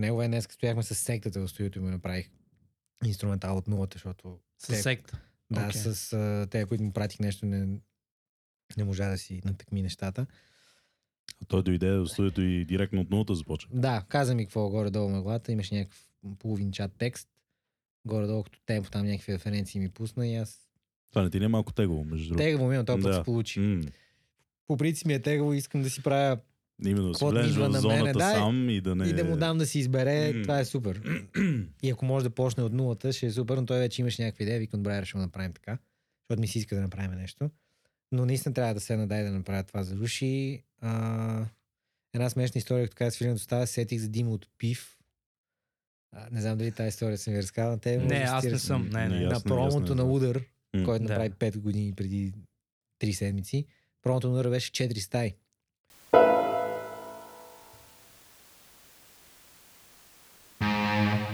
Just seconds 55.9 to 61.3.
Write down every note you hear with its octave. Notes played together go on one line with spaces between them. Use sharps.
A1 B4 E5 F5
G#2